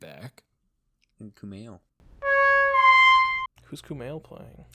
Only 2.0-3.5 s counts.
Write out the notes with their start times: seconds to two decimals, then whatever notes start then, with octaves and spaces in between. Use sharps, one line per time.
2.24 C#5
2.74 C6